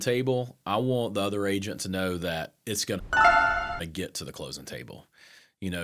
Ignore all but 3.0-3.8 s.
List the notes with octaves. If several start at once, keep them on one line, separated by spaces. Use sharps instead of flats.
F5 A5 E6 F#6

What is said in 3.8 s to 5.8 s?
to get to the closing table. You know,